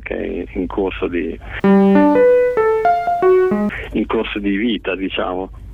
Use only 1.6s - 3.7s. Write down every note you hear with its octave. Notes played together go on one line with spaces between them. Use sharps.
G3
D4
B4
A4
F5
F5
F#4
G#3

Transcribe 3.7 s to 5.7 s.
in corso di vita diciamo.